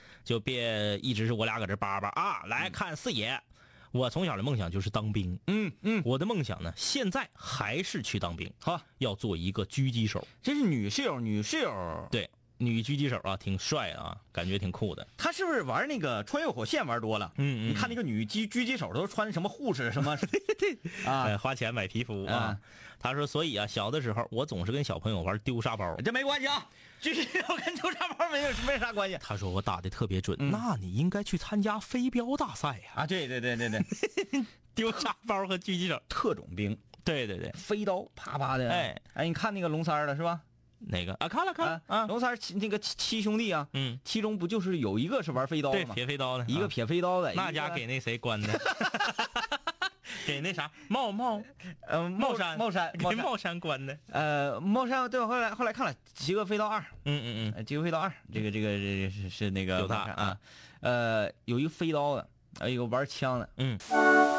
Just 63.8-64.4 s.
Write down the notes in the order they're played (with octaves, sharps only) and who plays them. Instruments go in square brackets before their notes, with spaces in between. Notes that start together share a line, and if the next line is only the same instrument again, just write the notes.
[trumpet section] A3 D4 F#4 F#5